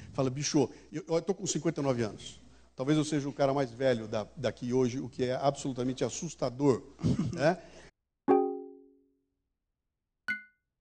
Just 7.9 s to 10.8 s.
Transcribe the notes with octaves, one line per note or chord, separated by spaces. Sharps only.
C#4 F#4 G#4 G5
F#6 C7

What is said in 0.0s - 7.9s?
Fala, bicho, eu estou com 59 anos. Talvez eu seja o cara mais velho da, daqui hoje, o que é absolutamente assustador. né?